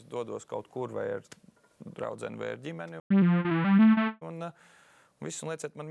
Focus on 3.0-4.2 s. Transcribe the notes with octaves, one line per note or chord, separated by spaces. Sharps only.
G3
F3
F3
E3
G3
A3
A3